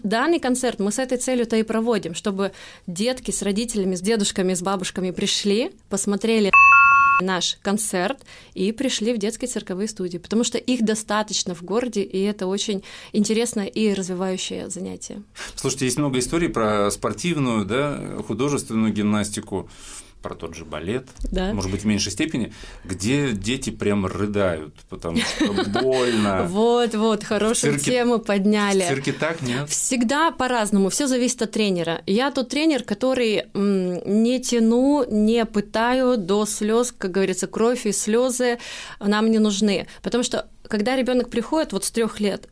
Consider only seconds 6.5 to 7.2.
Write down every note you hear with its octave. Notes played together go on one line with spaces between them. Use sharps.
C#6 E7
F6
C#6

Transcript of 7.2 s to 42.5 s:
наш концерт и пришли в детские цирковые студии, потому что их достаточно в городе, и это очень интересная и развивающее занятие. Слушайте, есть много историй про спортивную, да, художественную гимнастику про тот же балет, да. может быть, в меньшей степени, где дети прям рыдают, потому что больно. Вот, вот, хорошую тему подняли. В цирке так, нет? Всегда по-разному, все зависит от тренера. Я тот тренер, который не тяну, не пытаю до слез, как говорится, кровь и слезы нам не нужны, потому что когда ребенок приходит вот с трех лет,